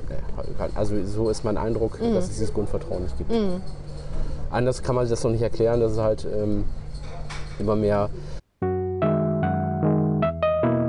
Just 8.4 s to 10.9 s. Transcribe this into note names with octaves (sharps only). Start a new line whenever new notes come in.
F#2 F#4
D#3 G#3 E5
F#2 F#5
D#3 G#3
E2 E5
D#5
B2 A#3 E4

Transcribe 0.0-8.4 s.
Nee, Also so ist mein Eindruck, Mhm. dass es dieses Grundvertrauen nicht gibt. Anders kann man sich das noch nicht erklären, dass es halt ähm, immer mehr